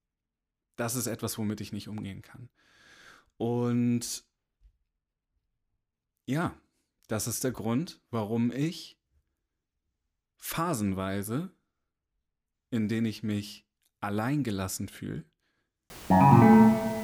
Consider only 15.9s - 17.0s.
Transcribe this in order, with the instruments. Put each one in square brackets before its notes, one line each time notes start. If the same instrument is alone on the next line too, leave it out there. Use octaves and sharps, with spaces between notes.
[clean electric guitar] F#2
C#3
A#2
A3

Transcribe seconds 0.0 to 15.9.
das ist etwas, womit ich nicht umgehen kann. Und ja, das ist der Grund, warum ich phasenweise, in denen ich mich allein gelassen fühle,